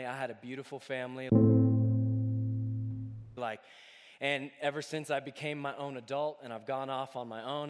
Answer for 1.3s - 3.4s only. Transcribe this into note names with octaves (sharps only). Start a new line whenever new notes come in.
A2 C4